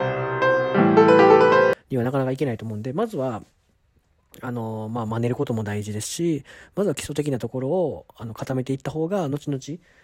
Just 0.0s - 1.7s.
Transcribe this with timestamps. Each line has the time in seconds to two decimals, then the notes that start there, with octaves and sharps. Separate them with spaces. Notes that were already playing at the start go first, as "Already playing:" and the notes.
Already playing: C2 B2 G3 C5
0.42 C5
0.74 A2 E3 G3
0.97 A4
1.08 B4
1.19 G4
1.30 A4
1.41 B4
1.52 C5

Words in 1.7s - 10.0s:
にはなかなかいけないと思うんで、まずは、あの、まあ、真似ることも大事ですし、まずは基礎的なところを、あの、固めていった方が、後々、